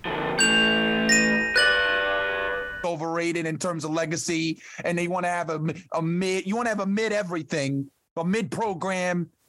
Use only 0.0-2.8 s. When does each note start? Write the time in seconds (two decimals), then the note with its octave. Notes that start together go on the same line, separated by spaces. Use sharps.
0.05 D3 F3
0.39 E3 A3 G6 F7
1.09 A#6 D#7
1.56 B4 D5 F#6 A6 F#7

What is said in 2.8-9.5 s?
overrated in terms of legacy, and they want to have a, a mid, you want to have a mid everything, a mid program,